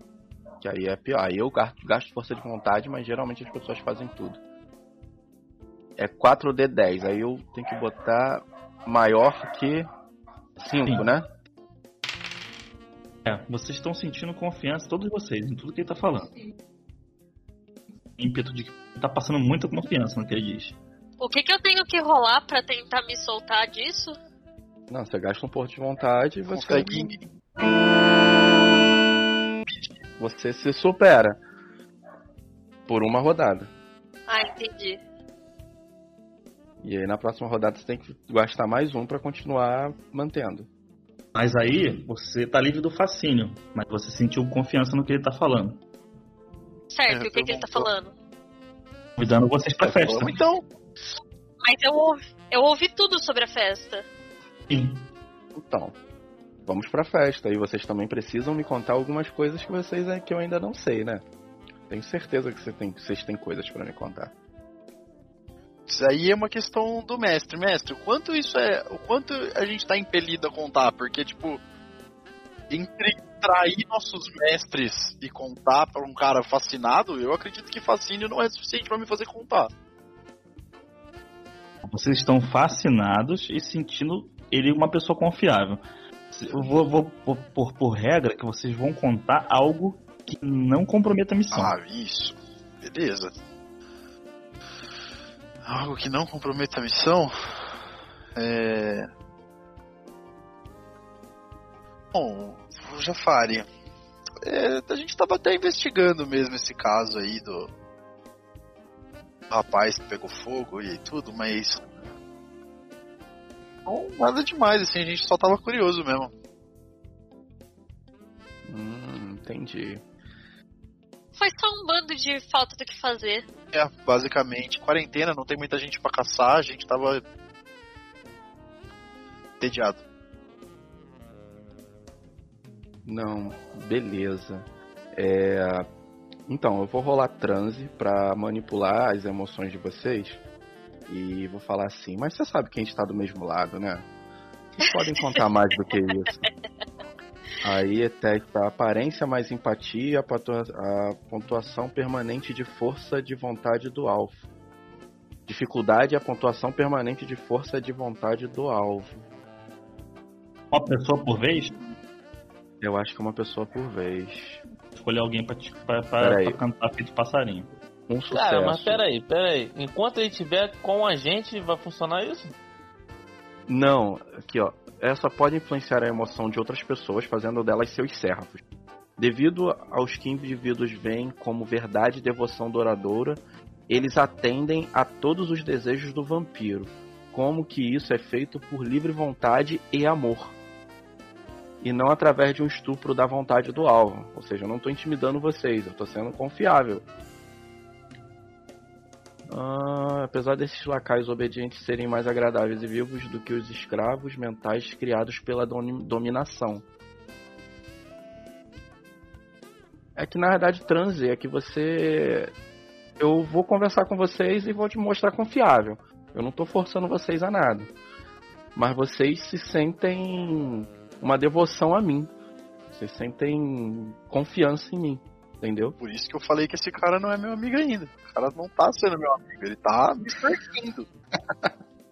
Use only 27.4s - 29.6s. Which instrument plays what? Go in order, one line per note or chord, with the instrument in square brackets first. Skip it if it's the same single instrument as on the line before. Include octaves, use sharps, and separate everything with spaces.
[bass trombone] F3 [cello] A3 [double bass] D4 E4 [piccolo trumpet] F#6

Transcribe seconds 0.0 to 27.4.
Que aí é pior. Aí eu gasto, gasto força de vontade, mas geralmente as pessoas fazem tudo. É 4D10. Aí eu tenho que botar maior que 5, Sim. né? É, vocês estão sentindo confiança, todos vocês, em tudo que ele tá falando. Ímpeto de que tá passando muita confiança no que ele diz. O que, que eu tenho que rolar pra tentar me soltar disso? Não, você gasta um ponto de vontade e você,